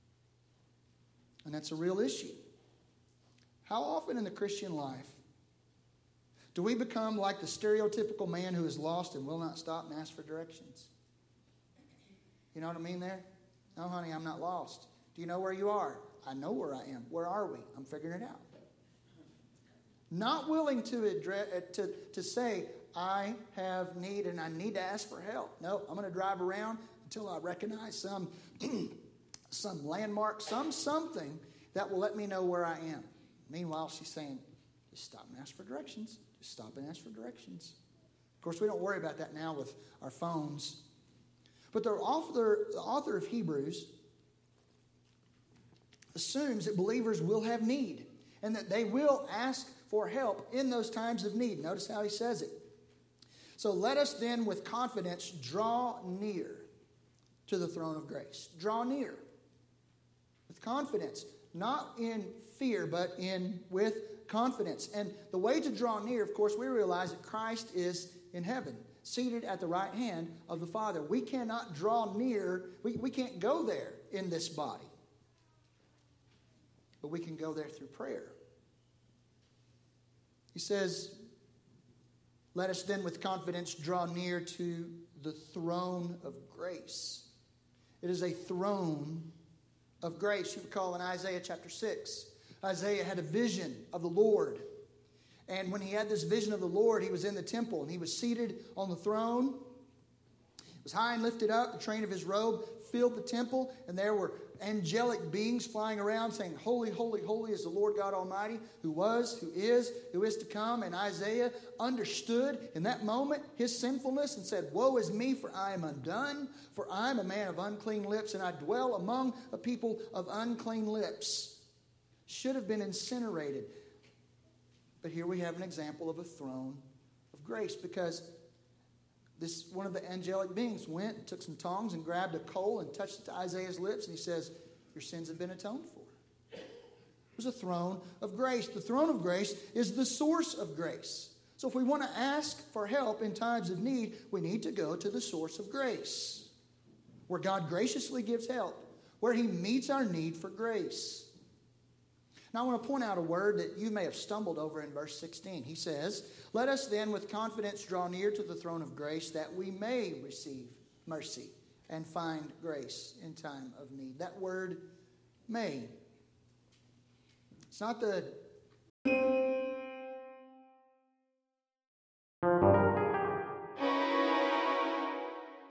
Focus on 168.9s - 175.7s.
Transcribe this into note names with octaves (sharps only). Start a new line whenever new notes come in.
C4 D#7
F3
G2
A#4
G#4
G4
C#4 D#4 E4 F#4 A#4 B4